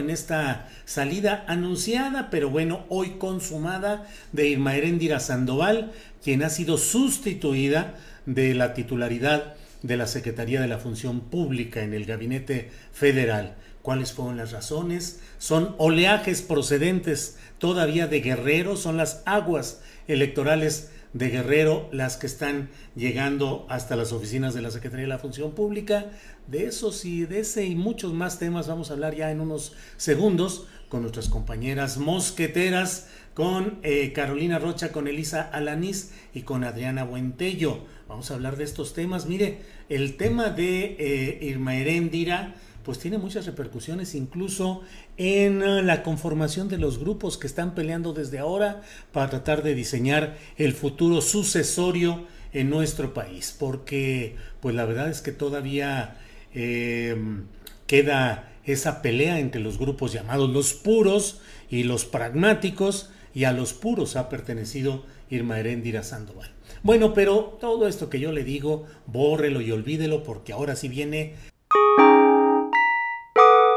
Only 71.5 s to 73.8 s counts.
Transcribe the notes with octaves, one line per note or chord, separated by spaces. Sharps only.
G#4 C#6 D#6
C#4 D#4 G#4 G5 A#5
A#5 B6
A4 B4 F#5 D6 D#6